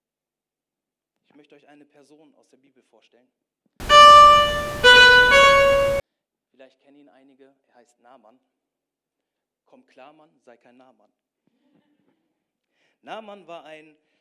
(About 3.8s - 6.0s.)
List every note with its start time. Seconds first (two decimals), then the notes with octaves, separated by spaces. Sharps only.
3.90 D5
4.84 B4
5.31 C#5